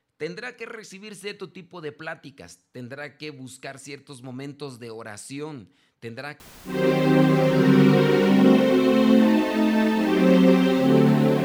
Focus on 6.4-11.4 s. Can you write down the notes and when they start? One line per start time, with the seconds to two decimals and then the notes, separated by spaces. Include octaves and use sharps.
6.63 D#3 F#3 C4 G4 C5
7.45 D3 G3 C4 F#4 A#4
8.29 A3 C4 F#4 C5
9.10 A3 D#4 A4
9.93 F#3 C4 G4 C5
10.76 D3 F#3 A3 C4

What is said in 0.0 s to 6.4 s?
Tendrá que recibir cierto tipo de pláticas, tendrá que buscar ciertos momentos de oración, tendrá